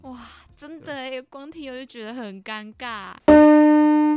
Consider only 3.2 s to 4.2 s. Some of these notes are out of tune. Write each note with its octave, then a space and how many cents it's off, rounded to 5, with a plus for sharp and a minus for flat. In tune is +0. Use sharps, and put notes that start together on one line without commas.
D4 +45